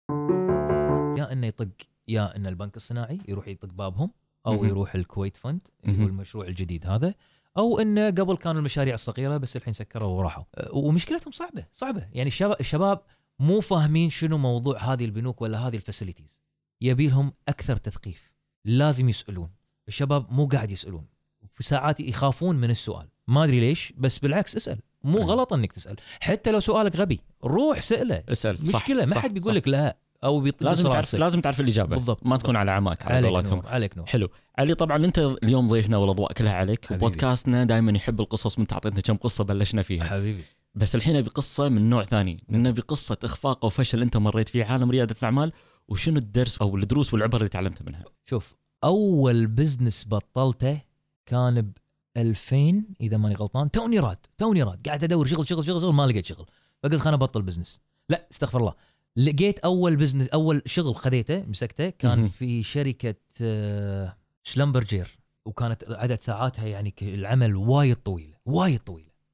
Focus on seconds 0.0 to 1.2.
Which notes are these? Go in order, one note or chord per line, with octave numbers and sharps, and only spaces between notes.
D3
F#3
D2
D2
D3